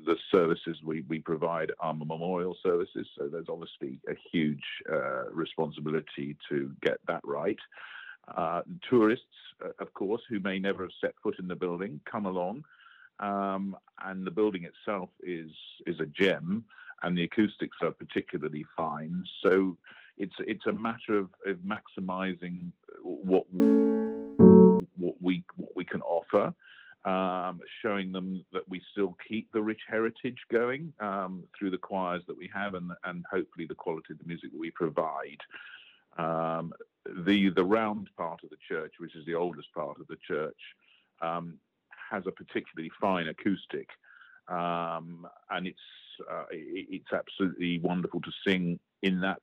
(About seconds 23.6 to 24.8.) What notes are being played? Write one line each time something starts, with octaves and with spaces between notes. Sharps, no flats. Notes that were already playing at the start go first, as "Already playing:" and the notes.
Already playing: A3 C#4
F#3 A3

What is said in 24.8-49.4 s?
what we what we can offer. Um, showing them that we still keep the rich heritage going um, through the choirs that we have and, and hopefully the quality of the music that we provide. Um, the the round part of the church, which is the oldest part of the church, um, has a particularly fine acoustic, um, and it's uh, it's absolutely wonderful to sing in that